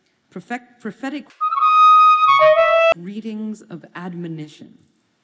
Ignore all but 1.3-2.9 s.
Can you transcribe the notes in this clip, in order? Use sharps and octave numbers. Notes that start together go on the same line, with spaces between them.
D#6
E6
C#6
D#6
C#6
D#5
E5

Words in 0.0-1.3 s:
prophetic